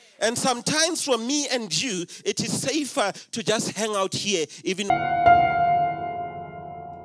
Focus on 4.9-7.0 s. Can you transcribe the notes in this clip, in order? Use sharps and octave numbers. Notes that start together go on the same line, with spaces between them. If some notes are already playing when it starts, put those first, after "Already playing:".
Already playing: F5 F#5
F5